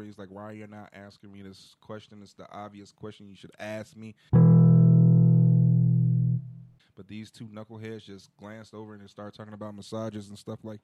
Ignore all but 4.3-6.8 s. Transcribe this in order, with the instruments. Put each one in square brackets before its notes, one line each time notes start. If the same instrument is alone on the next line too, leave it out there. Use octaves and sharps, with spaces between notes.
[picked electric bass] B2 E3